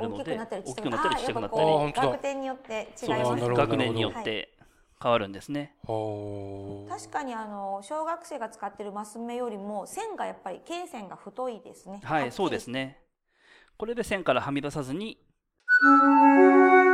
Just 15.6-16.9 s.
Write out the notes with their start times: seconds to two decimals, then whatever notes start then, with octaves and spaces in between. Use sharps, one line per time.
15.69 F#6
15.81 C#4 E6
15.99 C#4
16.07 A5
16.16 C#4
16.35 F#4 F#5
16.52 F#4
16.61 F#5
16.70 F#4